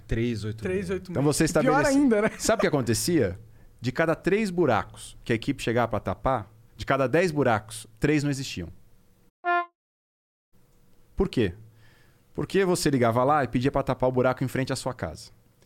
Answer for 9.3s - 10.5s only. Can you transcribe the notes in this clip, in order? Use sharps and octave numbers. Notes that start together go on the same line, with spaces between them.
F4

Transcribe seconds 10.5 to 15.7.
Por quê? Porque você ligava lá e pedia para tapar o buraco em frente à sua casa.